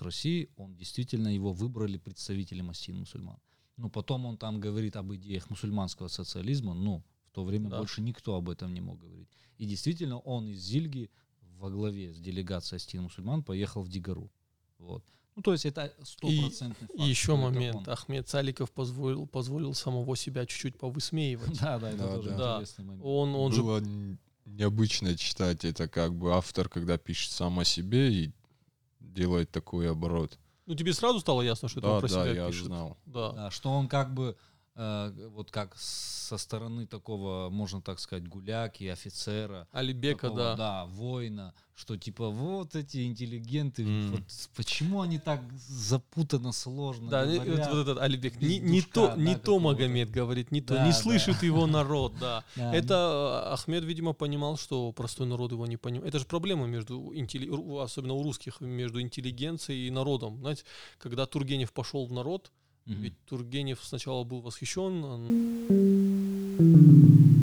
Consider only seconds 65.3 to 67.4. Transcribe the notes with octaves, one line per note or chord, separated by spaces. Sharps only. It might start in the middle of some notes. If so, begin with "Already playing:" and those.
Already playing: A#3
G3
E3
D3
C3
A#2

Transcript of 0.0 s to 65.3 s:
России, он действительно его выбрали представителем Астин мусульман. Ну, потом он там говорит об идеях мусульманского социализма, ну, в то время Да. больше никто об этом не мог говорить. И действительно, он из Зильги во главе с делегацией Астин мусульман поехал в Дигару. Вот. Ну, то есть это стопроцентный факт. И еще момент. он. Ахмед Цаликов позволил, позволил самого себя чуть-чуть повысмеивать. Да, да, это Да, тоже да. интересный момент. Он, он же Было н- необычно читать это, как бы автор, когда пишет сам о себе и делает такой оборот. Ну, тебе сразу стало ясно, что это он Да, про да, себя я пишет? знал. Да. Да, что он как бы вот как со стороны такого, можно так сказать, гуляки, офицера, Алибека, такого, да. да, воина, что типа вот эти интеллигенты, М. вот почему они так запутанно, сложно Да, вот, вот этот Алибек. Не, не то, да, не то. Магомед говорит, не то. Да, не да. слышит его народ, да. Да, Это э, Ахмед, видимо, понимал, что простой народ его не понимает. Это же проблема между, интелли- особенно у русских, между интеллигенцией и народом. Знаете, когда Тургенев пошел в народ, Мгм. ведь Тургенев сначала был восхищен